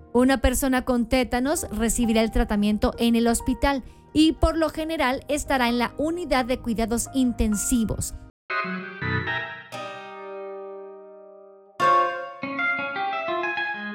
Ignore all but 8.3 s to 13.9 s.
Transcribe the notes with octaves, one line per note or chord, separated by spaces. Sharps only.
F#4 G4 C#5 D#5 E5 C6
F#3
G4
F#2 B2 D#3 A4 B5
A#4 E5 G5 G#5 A#5
G3 D#4
F4 C5 C#5 F5 C#6 G6
C#4
F5
C#4
G4
E5
F4
G#5
G#5
G#3